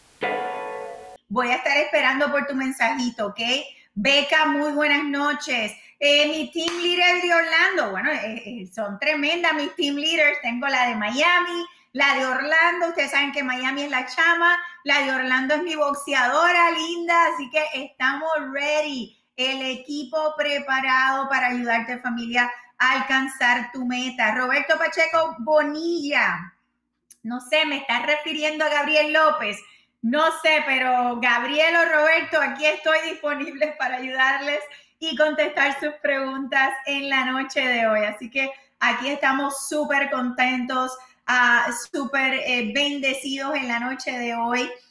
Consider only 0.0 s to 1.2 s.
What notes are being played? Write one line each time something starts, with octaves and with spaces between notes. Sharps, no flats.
A4 B4 C#5 F5 F#5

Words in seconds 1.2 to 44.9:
Voy a estar esperando por tu mensajito, ¿ok? Beca, muy buenas noches. Eh, mi team leader de Orlando, bueno, eh, eh, son tremendas mis team leaders. Tengo la de Miami, la de Orlando. Ustedes saben que Miami es la chama, la de Orlando es mi boxeadora linda, así que estamos ready. El equipo preparado para ayudarte familia a alcanzar tu meta. Roberto Pacheco Bonilla, no sé, me estás refiriendo a Gabriel López. No sé, pero Gabriel o Roberto, aquí estoy disponible para ayudarles y contestar sus preguntas en la noche de hoy. Así que aquí estamos súper contentos, uh, súper eh, bendecidos en la noche de hoy,